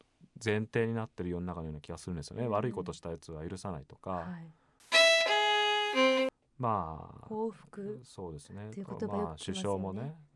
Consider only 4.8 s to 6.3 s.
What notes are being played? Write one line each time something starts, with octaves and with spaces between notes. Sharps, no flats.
E5
G#4
C4